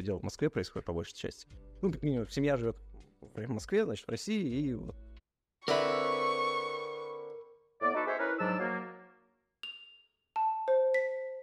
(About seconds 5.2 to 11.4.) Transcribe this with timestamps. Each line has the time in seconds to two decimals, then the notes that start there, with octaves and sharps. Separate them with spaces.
5.68 D3 C4 E4 A#4 B4 E5 C#6
7.82 A2 B3 D5
7.95 D#4 F#4 A4 B4 D5
8.07 G#4 C5 C#5 E5
8.19 C#4 E4 A#4 B4
8.39 G#2 F#3 D4 A5 E6
8.59 F#3 A#3
9.63 F7
10.36 A5
10.68 C5
10.94 B6